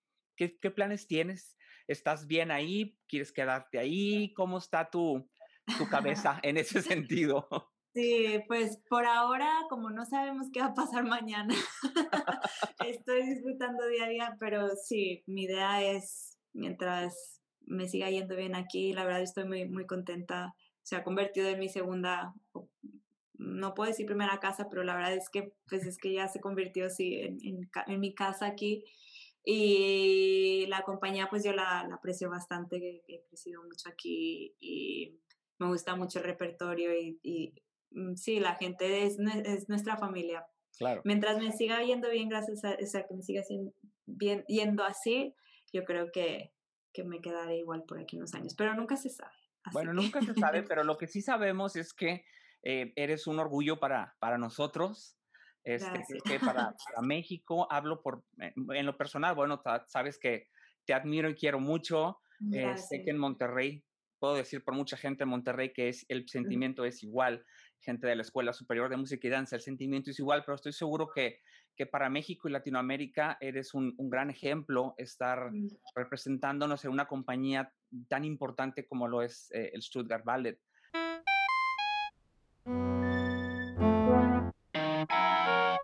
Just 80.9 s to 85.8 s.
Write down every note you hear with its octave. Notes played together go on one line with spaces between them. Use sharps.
E4
G5
C6
G#5
F#2 B3
A6
F2 A3
F2 B3
D#3
E4 F#5 G#5 A#5
A#4 C#5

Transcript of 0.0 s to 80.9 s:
¿Qué, planes tienes? ¿Estás bien ahí? ¿Quieres quedarte ahí? ¿Cómo está tu, tu cabeza en ese sentido. Sí, pues por ahora, como no sabemos qué va a pasar mañana, estoy disfrutando día a día, pero sí, mi idea es, mientras me siga yendo bien aquí, la verdad estoy muy, muy contenta. Se ha convertido en mi segunda, no puedo decir primera casa, pero la verdad es que, pues es que ya se convirtió, sí, en, en, mi casa aquí. Y la compañía, pues yo la, la aprecio bastante, he crecido mucho aquí y me gusta mucho el repertorio y, mm, sí, la gente es, es, nuestra familia. Claro. Mientras me siga yendo bien, gracias a, que me siga bien, yendo así, yo creo que, que me quedaré igual por aquí unos años, pero nunca se sabe. Bueno, nunca se sabe, pero lo que sí sabemos es que eh, eres un orgullo para, para nosotros. Este, que para, para, México, hablo por, en lo personal, bueno, sabes que te admiro y quiero mucho. Eh, sé que en Monterrey puedo decir por mucha gente en Monterrey que es, el sentimiento es igual, gente de la Escuela Superior de Música y Danza, el sentimiento es igual, pero estoy seguro que, que para México y Latinoamérica eres un, un gran ejemplo estar mm. representándonos en una compañía tan importante como lo es eh, el Stuttgart Ballet.